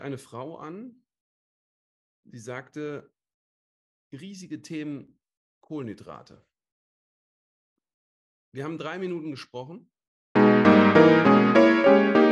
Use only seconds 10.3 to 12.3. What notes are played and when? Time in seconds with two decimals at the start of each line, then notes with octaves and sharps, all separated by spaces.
10.35 B2 G#3 D#4
10.65 G#2 G3 A#3 D#4
10.95 E3 A#3 D#4 A#4
11.25 B2 G#3 C#4 G#4
11.55 A#3 E4 A#4 C#5
11.84 G#3 C#4 G4 C#5
12.15 A#3 D#4 G4